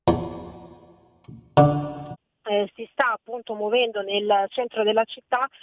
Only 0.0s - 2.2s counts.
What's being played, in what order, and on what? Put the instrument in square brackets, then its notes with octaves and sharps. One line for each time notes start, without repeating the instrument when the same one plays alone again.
[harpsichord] E2
D3